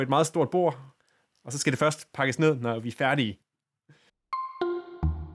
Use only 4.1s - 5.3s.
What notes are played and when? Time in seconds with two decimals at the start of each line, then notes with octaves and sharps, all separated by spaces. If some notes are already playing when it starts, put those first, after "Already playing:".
4.33 C6
4.61 F4
5.03 D#2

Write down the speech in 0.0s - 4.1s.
et meget stort bord, og så skal det først pakkes ned, når vi er færdige.